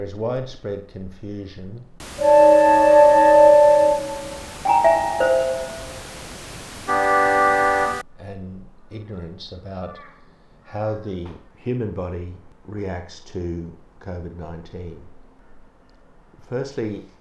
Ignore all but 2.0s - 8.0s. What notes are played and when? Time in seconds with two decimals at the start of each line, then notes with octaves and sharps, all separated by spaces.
2.19 D#4 C#5 D5 A5
4.65 G5 G#5 A#5
4.84 E5 G#5
5.20 C5
6.88 B3 D4 G4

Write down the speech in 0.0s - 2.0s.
is widespread confusion